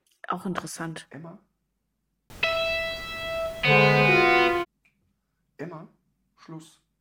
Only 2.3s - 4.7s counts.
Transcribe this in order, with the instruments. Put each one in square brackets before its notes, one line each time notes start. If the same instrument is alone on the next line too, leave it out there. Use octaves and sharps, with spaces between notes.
[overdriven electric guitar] E5
[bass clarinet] D3 [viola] G#3 C5 [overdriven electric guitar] B3
[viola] F4 [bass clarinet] F#4